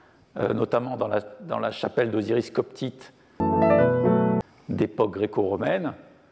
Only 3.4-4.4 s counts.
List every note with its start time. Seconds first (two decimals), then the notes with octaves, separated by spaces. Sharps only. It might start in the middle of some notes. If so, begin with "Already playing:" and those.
Already playing: F#2 E3 A3 A5
3.53 E3 A3
3.62 E5
3.70 D5
3.78 B2 B4
4.03 F#3 A3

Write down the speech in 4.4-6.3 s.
d'époque gréco-romaine.